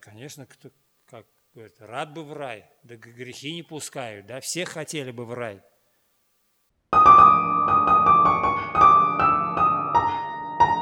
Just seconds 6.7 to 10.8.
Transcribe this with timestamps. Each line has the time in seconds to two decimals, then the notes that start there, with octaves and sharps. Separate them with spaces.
6.93 D#6
7.06 D6
7.18 D#6
7.68 D#6
7.87 D#6
8.06 D6
8.25 C#6
8.43 C#6
8.75 D#6
8.81 D6
9.20 E6
9.57 D#6
9.95 A#5
10.60 A#5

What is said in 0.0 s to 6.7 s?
Конечно, кто, как Говорит, рад бы в рай, да грехи не пускают, да, все хотели бы в рай.